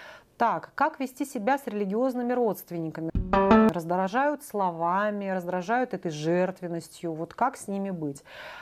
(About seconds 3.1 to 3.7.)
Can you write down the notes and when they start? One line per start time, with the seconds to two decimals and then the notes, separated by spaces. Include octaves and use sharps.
3.15 F#3
3.33 G3
3.51 A3